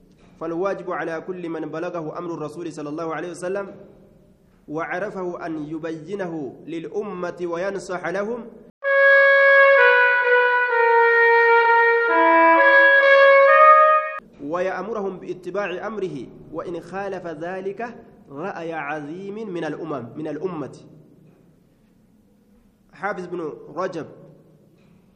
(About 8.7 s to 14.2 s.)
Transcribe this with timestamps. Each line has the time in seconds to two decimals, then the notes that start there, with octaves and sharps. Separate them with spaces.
8.85 C#5
9.77 B4
10.23 B4
10.70 A#4
11.63 A#4
12.09 E4
12.56 C#5
13.01 C#5
13.48 D#5